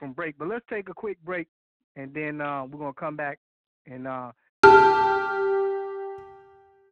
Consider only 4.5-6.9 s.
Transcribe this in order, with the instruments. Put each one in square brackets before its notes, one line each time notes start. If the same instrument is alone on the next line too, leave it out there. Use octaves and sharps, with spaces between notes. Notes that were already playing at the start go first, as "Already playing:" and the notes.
[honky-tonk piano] G4 [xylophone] A5 F6